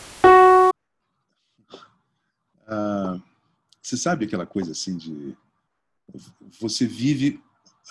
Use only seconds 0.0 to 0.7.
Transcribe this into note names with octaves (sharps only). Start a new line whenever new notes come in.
F#4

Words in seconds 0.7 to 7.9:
Ah, você sabe aquela coisa assim de você vive,